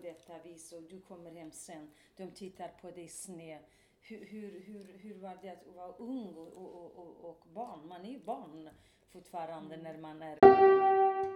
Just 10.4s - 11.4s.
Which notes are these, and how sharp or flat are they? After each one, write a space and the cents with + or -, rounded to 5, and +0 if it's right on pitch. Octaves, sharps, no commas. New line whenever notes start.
G4 -25